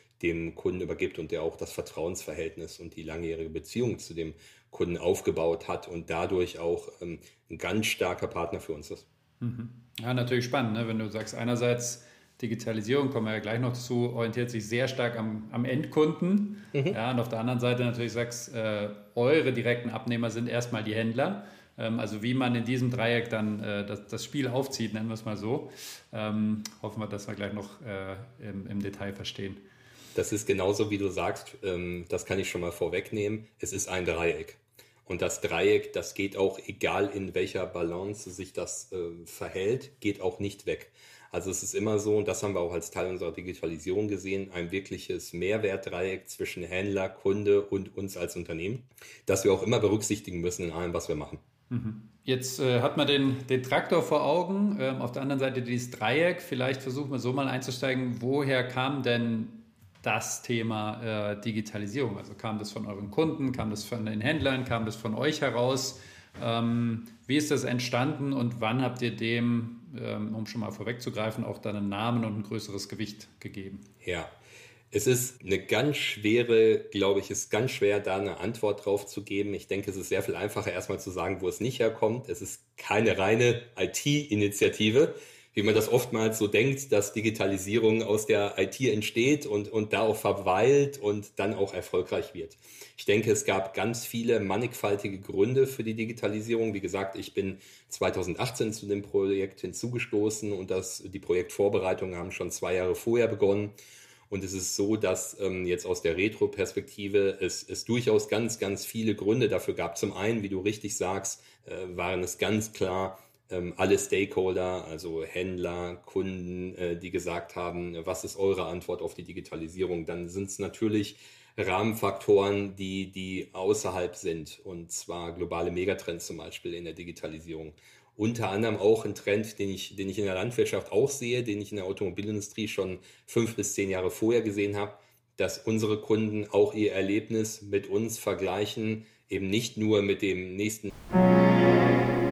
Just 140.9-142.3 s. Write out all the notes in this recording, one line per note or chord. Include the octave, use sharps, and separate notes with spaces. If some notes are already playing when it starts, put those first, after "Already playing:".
B2 F#3 G#3 C#4 F4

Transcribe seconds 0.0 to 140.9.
dem Kunden übergibt und der auch das Vertrauensverhältnis und die langjährige Beziehung zu dem Kunden aufgebaut hat und dadurch auch ähm, ein ganz starker Partner für uns ist. Mhm. Ja, natürlich spannend, ne? wenn du sagst, einerseits Digitalisierung, kommen wir ja gleich noch zu, orientiert sich sehr stark am, am Endkunden. Mhm. Ja, und auf der anderen Seite natürlich sagst, äh, eure direkten Abnehmer sind erstmal die Händler. Ähm, also wie man in diesem Dreieck dann äh, das, das, Spiel aufzieht, nennen wir es mal so. Ähm, hoffen wir, dass wir gleich noch äh, im, im, Detail verstehen. Das ist genauso, wie du sagst, ähm, das kann ich schon mal vorwegnehmen. Es ist ein Dreieck. Und das Dreieck, das geht auch, egal in welcher Balance sich das äh, verhält, geht auch nicht weg. Also es ist immer so, und das haben wir auch als Teil unserer Digitalisierung gesehen, ein wirkliches Mehrwertdreieck zwischen Händler, Kunde und uns als Unternehmen, das wir auch immer berücksichtigen müssen in allem, was wir machen. Mhm. Jetzt äh, hat man den, den Traktor vor Augen, ähm, auf der anderen Seite dieses Dreieck. Vielleicht versuchen wir so mal einzusteigen, woher kam denn das Thema äh, Digitalisierung? Also kam das von euren Kunden, kam das von den Händlern, kam das von euch heraus? Ähm, wie ist das entstanden und wann habt ihr dem, ähm, um schon mal vorwegzugreifen, auch dann einen Namen und ein größeres Gewicht gegeben? Ja, es ist eine ganz schwere, glaube ich, ist ganz schwer, da eine Antwort drauf zu geben. Ich denke, es ist sehr viel einfacher, erstmal zu sagen, wo es nicht herkommt. Es ist keine reine IT-Initiative wie man das oftmals so denkt, dass Digitalisierung aus der IT entsteht und, und da auch verweilt und dann auch erfolgreich wird. Ich denke, es gab ganz viele mannigfaltige Gründe für die Digitalisierung. Wie gesagt, ich bin 2018 zu dem Projekt hinzugestoßen und das, die Projektvorbereitungen haben schon zwei Jahre vorher begonnen. Und es ist so, dass ähm, jetzt aus der Retro-Perspektive es, es durchaus ganz, ganz viele Gründe dafür gab. Zum einen, wie du richtig sagst, äh, waren es ganz klar alle Stakeholder, also Händler, Kunden, äh, die gesagt haben, was ist eure Antwort auf die Digitalisierung, dann sind es natürlich Rahmenfaktoren, die, die außerhalb sind, und zwar globale Megatrends zum Beispiel in der Digitalisierung. Unter anderem auch ein Trend, den ich, den ich in der Landwirtschaft auch sehe, den ich in der Automobilindustrie schon fünf bis zehn Jahre vorher gesehen habe, dass unsere Kunden auch ihr Erlebnis mit uns vergleichen, eben nicht nur mit dem nächsten